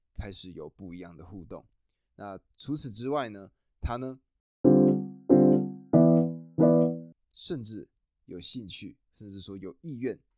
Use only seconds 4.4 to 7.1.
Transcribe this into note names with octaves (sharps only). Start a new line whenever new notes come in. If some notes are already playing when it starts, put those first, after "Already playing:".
D3 G3 C4 F4
D3 G3 C4 F4
E3 B3 E4 B4 D5
E3 B3 E4 B4 D5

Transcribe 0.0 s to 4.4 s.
开始有不一样的互动。那除此之外呢，他呢